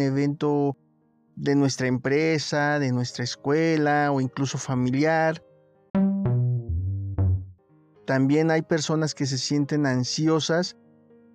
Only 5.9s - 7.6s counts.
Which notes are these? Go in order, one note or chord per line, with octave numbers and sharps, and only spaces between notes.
G3
B2
A#2
E2
F#2
G2
G2
F#2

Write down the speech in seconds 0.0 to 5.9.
evento de nuestra empresa, de nuestra escuela o incluso familiar.